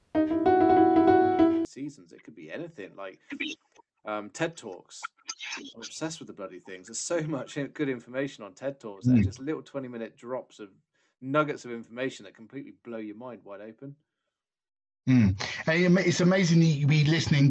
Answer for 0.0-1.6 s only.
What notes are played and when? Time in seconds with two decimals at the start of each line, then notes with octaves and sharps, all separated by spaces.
0.15 D#4
0.30 E4
0.46 F#4
0.60 E4
0.69 F#4
0.76 E4
0.96 E4
1.07 F#4
1.39 E4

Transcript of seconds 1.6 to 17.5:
seasons; it could be anything. Like um, TED Talks, I'm obsessed with the bloody things. There's so much good information on TED Talks. They're just little 20 minute drops of nuggets of information that completely blow your mind wide open. Mm. It's amazing to be listening